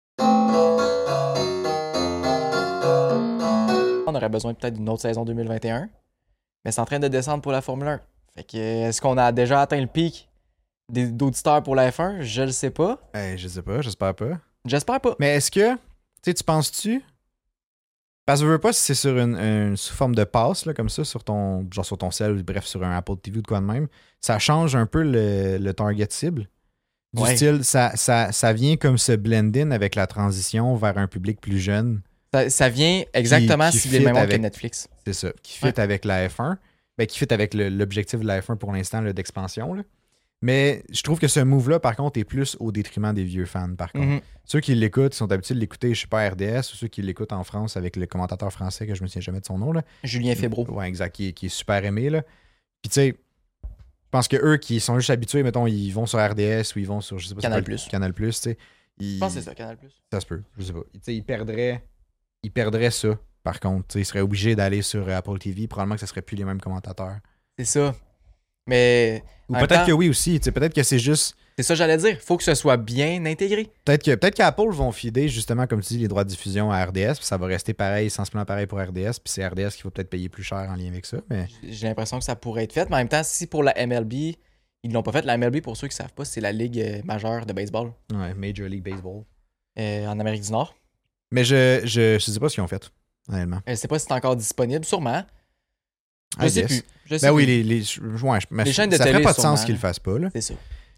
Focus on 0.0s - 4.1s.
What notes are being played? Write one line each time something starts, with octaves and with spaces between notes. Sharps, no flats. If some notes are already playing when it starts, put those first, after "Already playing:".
A1 C4
A2 E3
E2 C#4
C#3 E3
F#2 D#4
D#3
F2 D#4
C3 D#3
F#2 F4
C#3 E3
A#1
A2 E3
B1 F#4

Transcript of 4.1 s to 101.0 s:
On aurait besoin peut-être d'une autre saison 2021. Mais c'est en train de descendre pour la Formule 1. Fait que est-ce qu'on a déjà atteint le pic des- d'auditeurs pour la F1 Je le sais pas. Hey, je sais pas, j'espère pas. J'espère pas. Mais est-ce que, tu sais, tu penses-tu? Parce que je veux pas si c'est sur une, une- sous forme de passe, là, comme ça, sur ton, genre sur ton cell, bref, sur un Apple TV ou de quoi de même, ça change un peu le, le target cible. Du Ouais. style, ça, ça, ça vient comme se blend in avec la transition vers un public plus jeune. Ça, ça vient exactement si le même que avec- Netflix. C'est ça. Qui fit avec la F1. Ben, qui fit avec l'objectif de la F1 pour l'instant, d'expansion. Mais je trouve que ce move-là, par contre, est plus au détriment des vieux fans, par contre. Mhm. Ceux qui l'écoutent sont habitués de l'écouter, je sais pas, RDS, ou ceux qui l'écoutent en France avec le commentateur français, que je me souviens jamais de son nom. Là. Julien Febro. Ouais, exact, qui est, qui est super aimé. Là. Puis tu sais, je pense que eux qui sont juste habitués, mettons, ils vont sur RDS ou ils vont sur, je sais pas, Canal+. le- Canal+, tu sais. ils- Je pense que c'est ça, Canal+. Ça se peut, je sais pas. Tu sais, ils perdraient, ils perdraient ça, par contre. Ils seraient obligés d'aller sur Apple TV, probablement que ce serait plus les mêmes commentateurs. C'est ça. Mais Ou peut-être temps- que oui aussi, peut-être que c'est juste... c'est ça que j'allais dire. Faut que ce soit bien intégré. Peut-être que peut-être qu'Apple vont fider justement, comme tu dis, les droits de diffusion à RDS, puis ça va rester pareil, sensiblement pareil pour RDS, puis c'est RDS qu'il faut peut-être payer plus cher en lien avec ça, mais J'ai l'impression que ça pourrait être fait. Mais en même temps, si pour la MLB, ils l'ont pas fait, la MLB, pour ceux qui savent pas, c'est la ligue euh, majeure de baseball ouais, Major League Baseball. euh, en Amérique du Nord. Mais je, je, je sais pas ce qu'ils ont fait, honnêtement. Je sais pas si c'est encore disponible, sûrement. Je sais plus. Je sais Ben oui, les, les, je- ouais, je- mais Les je- chaînes de ça ferait télé, pas de sens qu'ils le fassent pas, là. C'est ça.